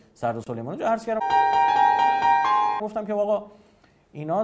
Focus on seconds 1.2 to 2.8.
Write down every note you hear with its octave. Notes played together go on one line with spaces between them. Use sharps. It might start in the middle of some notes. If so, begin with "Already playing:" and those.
Already playing: G5 A#5
G5 A#5
G5 A#5
G#5
G5 A#5
G5 A#5
G5 A#5
G#5 C6